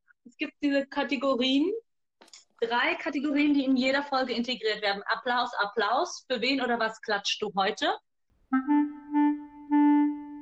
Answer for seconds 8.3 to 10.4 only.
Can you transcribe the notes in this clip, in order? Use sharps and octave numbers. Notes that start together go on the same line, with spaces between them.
C4
D4
D4
D4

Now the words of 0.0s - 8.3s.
Es gibt diese Kategorien, drei Kategorien, die in jeder Folge integriert werden. Applaus, Applaus. Für wen oder was klatschst du heute?